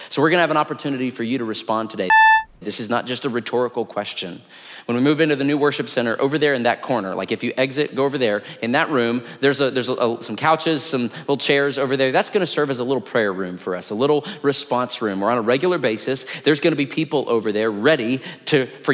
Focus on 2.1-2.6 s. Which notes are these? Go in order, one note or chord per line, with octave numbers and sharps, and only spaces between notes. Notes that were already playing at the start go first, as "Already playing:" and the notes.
Already playing: A5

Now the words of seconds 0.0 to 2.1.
So, we're going to have an opportunity for you to respond today.